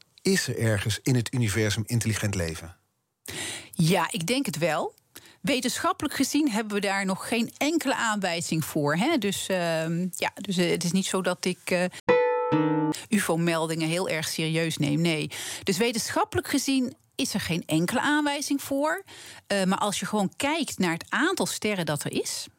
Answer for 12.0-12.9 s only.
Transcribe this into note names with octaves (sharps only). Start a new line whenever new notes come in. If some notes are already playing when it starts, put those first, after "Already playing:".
A4 B4
D#3 D4